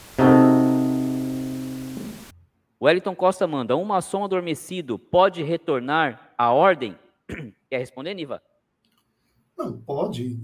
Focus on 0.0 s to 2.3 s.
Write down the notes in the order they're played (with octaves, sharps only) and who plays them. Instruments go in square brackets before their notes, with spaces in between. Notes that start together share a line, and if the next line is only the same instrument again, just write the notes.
[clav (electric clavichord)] C3 D#4 F#4 A4 A#4